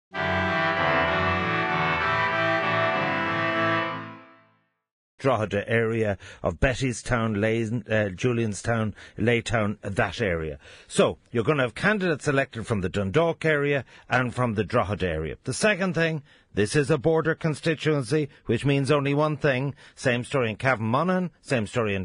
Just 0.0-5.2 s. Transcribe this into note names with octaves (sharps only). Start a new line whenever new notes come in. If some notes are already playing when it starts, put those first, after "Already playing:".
F#2 D3 E4 G4
G2 E3
E2 D3 C4 E4
F#2 E3 D4 F#4
A2 E3
E2 D3 F#4 A4
A2 E3 E4 G4
A2 E3 E4 G4
A2 E3 D4 F#4
G2 D3 C4 E4
A2 E3
A2 E3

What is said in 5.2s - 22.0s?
Drogheda area of Bettystown, Lay, uh, Julianstown, Laytown, that area. So, you're going to have candidates elected from the Dundalk area and from the Drogheda area. The second thing, this is a border constituency, which means only one thing. Same story in Cavan same story in